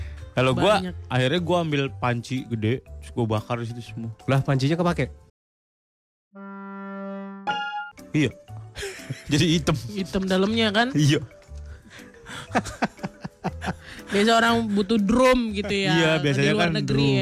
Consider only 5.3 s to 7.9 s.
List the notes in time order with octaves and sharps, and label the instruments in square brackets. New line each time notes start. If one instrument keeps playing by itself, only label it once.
[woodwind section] G3
[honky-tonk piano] G#5 F6 F7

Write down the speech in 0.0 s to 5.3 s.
Kalau gua Banyak. akhirnya gua ambil panci gede, terus gua bakar di situ semua. Lah pancinya kepake.